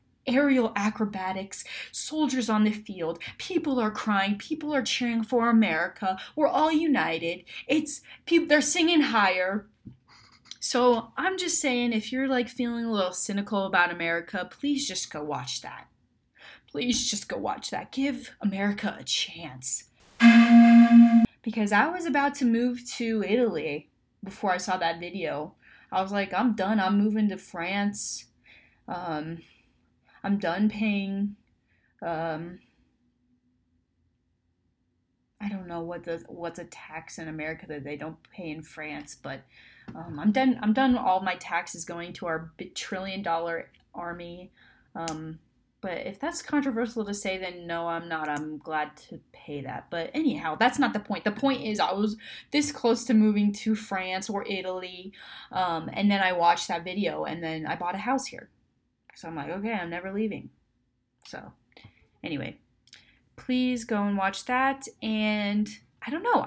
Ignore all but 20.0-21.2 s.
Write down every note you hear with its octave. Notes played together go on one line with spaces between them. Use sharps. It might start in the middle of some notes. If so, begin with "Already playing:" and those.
A#3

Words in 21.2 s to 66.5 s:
because I was about to move to Italy before I saw that video. I was like, I'm done. I'm moving to France. Um, I'm done paying. Um, I don't know what the what's a tax in America that they don't pay in France, but um, I'm done. I'm done. All my taxes going to our trillion dollar army. Um, but if that's controversial to say, then no, I'm not. I'm glad to pay that. But anyhow, that's not the point. The point is, I was this close to moving to France or Italy, um, and then I watched that video, and then I bought a house here. So I'm like, okay, I'm never leaving. So, anyway, please go and watch that. And I don't know.